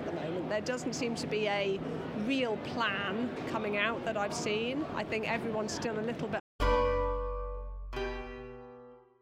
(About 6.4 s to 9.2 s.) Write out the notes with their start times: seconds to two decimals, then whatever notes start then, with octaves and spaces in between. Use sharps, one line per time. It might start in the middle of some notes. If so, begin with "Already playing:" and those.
6.60 F#1 A3 D4 B4
7.93 B2 G4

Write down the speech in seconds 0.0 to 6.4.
the moment. There doesn't seem to be a real plan coming out that I've seen. I think everyone's still a little bit